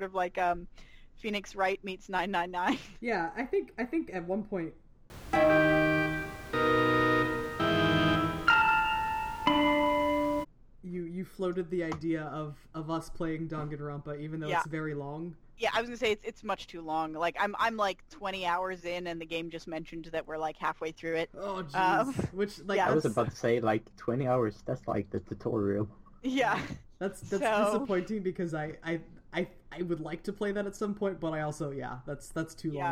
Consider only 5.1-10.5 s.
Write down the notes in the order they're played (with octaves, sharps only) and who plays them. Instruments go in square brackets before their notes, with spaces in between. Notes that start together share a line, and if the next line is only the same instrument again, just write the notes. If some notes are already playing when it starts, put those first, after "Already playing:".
[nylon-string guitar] D#3 G5 [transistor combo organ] E4
[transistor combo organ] G4
B2 D#4 A#4
E2 G#2 D#3 E4 G5
[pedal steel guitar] A5 A#5 F6
D4 B5